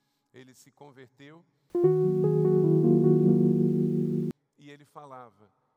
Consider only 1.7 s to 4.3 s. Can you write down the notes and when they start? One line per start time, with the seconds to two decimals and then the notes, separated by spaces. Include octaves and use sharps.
1.75 F4
1.83 D#3 F#4
2.04 F#3 A#3
2.24 D#3 G#4
2.45 F#3 A#3 F#4
2.64 D#3 E4
2.84 F#3 A#3 F4
3.03 D#3 F#4
3.24 F#3 A#3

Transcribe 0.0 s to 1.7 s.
Ele se converteu